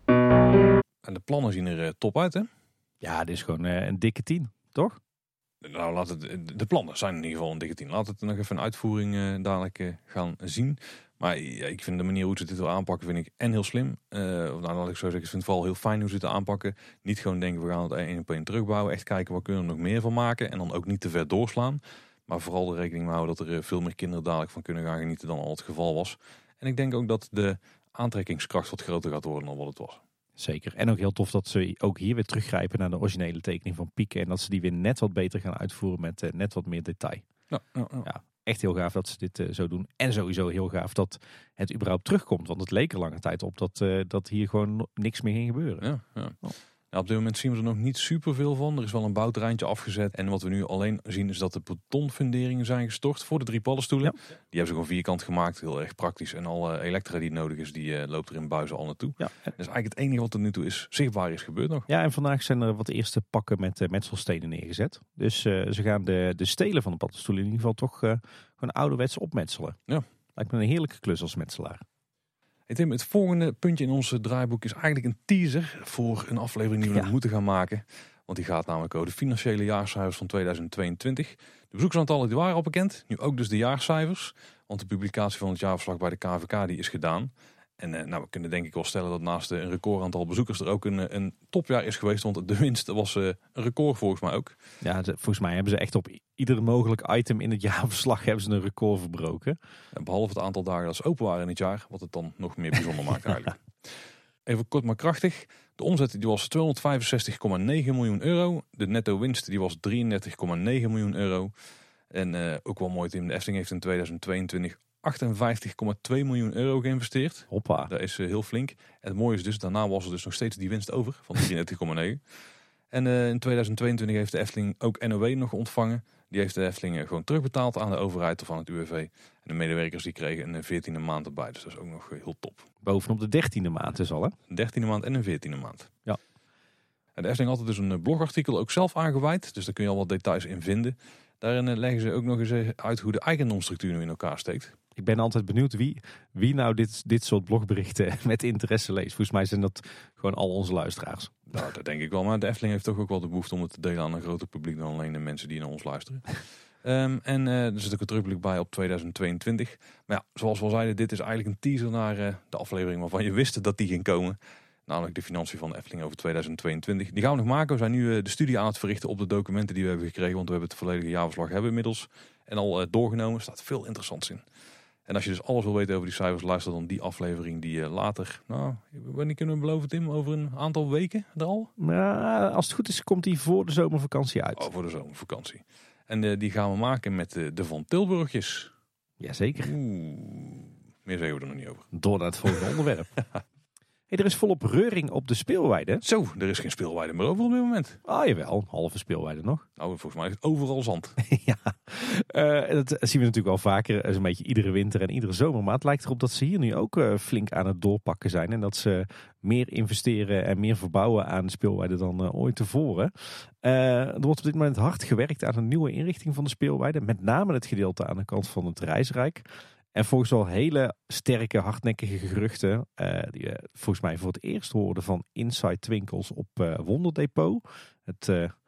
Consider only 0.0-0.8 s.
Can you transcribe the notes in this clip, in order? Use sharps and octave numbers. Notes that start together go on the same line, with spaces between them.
B2
B1
G3